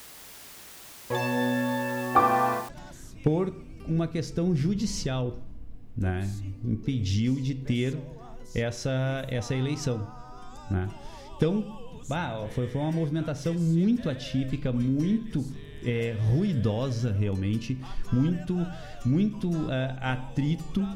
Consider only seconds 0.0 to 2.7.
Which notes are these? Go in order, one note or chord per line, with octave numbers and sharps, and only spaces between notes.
B2 C#5 A5
A3 F4 B4 G5 D6